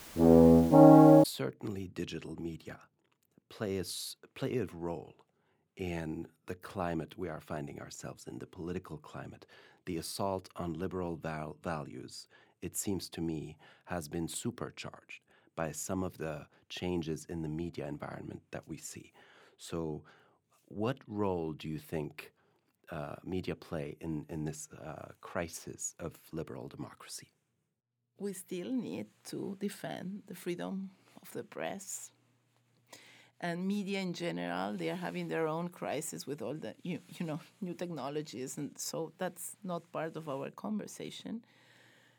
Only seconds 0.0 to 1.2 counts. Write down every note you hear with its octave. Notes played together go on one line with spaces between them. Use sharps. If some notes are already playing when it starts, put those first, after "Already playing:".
E2
D#3 C#4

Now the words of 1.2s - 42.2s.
certainly digital media, play a, play a role in the climate we are finding ourselves in, the political climate. The assault on liberal val- values, it seems to me, has been supercharged by some of the changes in the media environment that we see. So, what role do you think uh, media play in, in this uh, crisis of liberal democracy? We still need to defend the freedom of the press and media in general they are having their own crisis with all the you, you know new technologies and so that's not part of our conversation.